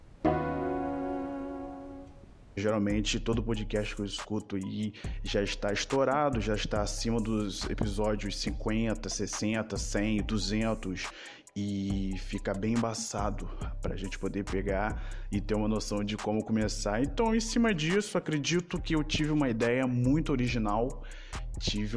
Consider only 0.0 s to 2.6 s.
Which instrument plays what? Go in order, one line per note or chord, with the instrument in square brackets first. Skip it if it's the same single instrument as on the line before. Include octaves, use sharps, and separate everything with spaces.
[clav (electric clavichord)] D#2 B3 [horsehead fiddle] C#4 [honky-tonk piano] F4 F#4 B4 [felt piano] D#5 F#5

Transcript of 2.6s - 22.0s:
Geralmente todo podcast que eu escuto aí já está estourado, já está acima dos episódios 50, 60, 100, 200 e fica bem embaçado para a gente poder pegar e ter uma noção de como começar. Então, em cima disso, acredito que eu tive uma ideia muito original, tive